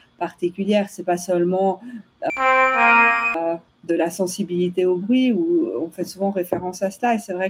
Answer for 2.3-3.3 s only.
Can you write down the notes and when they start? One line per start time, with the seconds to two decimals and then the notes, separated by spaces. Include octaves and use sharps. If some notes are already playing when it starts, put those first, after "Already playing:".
Already playing: D7
2.39 C4
2.76 A#3 D#7